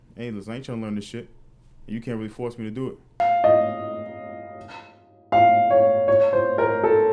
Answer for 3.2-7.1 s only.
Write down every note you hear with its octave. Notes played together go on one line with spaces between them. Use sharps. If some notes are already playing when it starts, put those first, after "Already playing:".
Already playing: F5
D#5
F5
C#5
C#5
C5
A#4
A4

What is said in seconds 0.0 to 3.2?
hey, listen, I ain't trying to learn this shit. You can't really force me to do it.